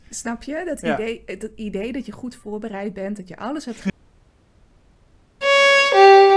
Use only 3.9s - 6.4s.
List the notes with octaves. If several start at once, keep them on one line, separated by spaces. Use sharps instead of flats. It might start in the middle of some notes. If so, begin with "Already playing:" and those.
C#5
G4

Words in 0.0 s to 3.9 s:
snap je? Dat, Ja. idee, dat idee dat je goed voorbereid bent, dat je alles hebt Ja.